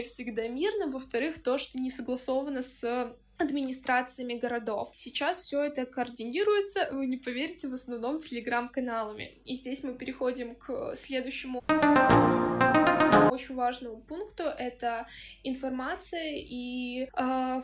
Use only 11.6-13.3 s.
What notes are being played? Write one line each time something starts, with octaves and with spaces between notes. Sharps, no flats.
D#4
D4
C4
A#1 A#2 F3 A#3
C4
D#4
F4
D#4
D3 F3 G#3